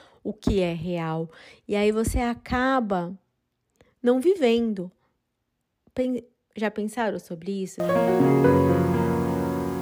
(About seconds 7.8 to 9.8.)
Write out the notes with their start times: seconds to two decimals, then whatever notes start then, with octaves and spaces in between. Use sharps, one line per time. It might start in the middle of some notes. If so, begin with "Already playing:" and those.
Already playing: F3 D#5
7.89 C#5
7.95 A#3
8.08 F#4
8.20 C#3
8.26 G#4
8.44 F#2 B4
8.69 F3
8.94 A#3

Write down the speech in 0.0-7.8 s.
o que é real. E aí você acaba não vivendo. Já pensaram sobre isso?